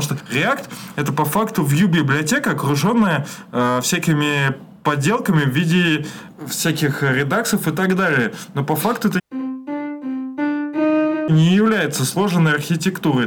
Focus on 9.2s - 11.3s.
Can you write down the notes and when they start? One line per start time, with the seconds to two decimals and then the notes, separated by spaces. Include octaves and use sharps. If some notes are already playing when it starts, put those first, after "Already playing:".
9.32 C4
9.68 D4
10.02 C4
10.38 D4
10.75 D#4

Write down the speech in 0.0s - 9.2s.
что React это по факту Vue библиотека, окруженная а, всякими подделками в виде всяких редаксов и так далее. Но по факту это